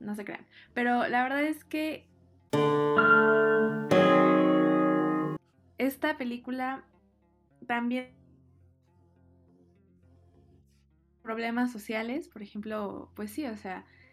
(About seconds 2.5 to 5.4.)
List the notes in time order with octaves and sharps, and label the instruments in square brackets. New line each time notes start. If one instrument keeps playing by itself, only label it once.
[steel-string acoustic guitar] D3
[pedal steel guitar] A3 F6
[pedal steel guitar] D#3 C4 G#4 [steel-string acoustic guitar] F#3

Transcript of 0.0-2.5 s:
No se crean. Pero la verdad es que